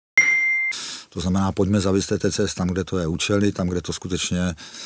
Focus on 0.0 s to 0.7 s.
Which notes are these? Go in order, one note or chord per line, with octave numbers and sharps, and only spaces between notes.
C7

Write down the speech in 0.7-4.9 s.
To znamená, pojďme zavést TTCS tam, kde to je účelný, tam, kde to skutečně